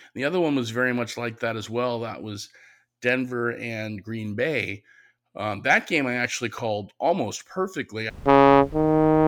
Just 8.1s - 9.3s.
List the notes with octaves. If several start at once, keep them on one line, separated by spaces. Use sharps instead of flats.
C#3
D#3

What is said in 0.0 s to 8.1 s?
The other one was very much like that as well. That was Denver and Green Bay. Um, that game I actually called almost perfectly.